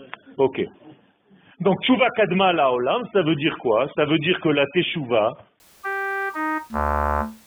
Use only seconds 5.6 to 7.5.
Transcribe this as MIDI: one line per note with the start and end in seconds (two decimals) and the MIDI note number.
5.84 6.28 67
6.34 6.57 63
6.72 7.20 38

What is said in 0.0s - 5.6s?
Ok. Donc, Tshuva Kadma Laolam, ça veut dire quoi? Ça veut dire que la Teshuva,